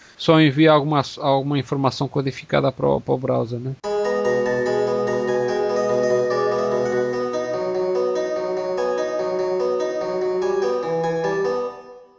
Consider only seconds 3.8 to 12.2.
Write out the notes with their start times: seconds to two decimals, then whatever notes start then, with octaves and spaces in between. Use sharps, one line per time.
3.84 G#3 B5
4.05 B3 A#5
4.25 B2 A#5
4.46 B2 A5
4.66 G#3 B5
4.87 B3
5.07 B2 A#5
5.28 B2 G#5
5.48 G#3 G5
5.69 B3
5.76 D#5
5.89 B2
6.03 D#5
6.10 B2
6.30 G#3 D5
6.52 B3
6.58 E5
6.72 B2
6.86 F#5
6.92 B2
7.13 B3
7.33 D#4
7.54 F#3
7.75 F#3
7.95 B3
8.16 D#4
8.36 F#3
8.57 F#3
8.78 B3 G#5
8.98 D#4
9.19 F#3
9.39 F#3
9.60 B3
9.80 D#4
10.01 F#3
10.22 F#3
10.42 G3 G#5
10.62 B3 G5
10.83 E3
11.04 E3 G#5
11.24 G3 A5
11.45 B3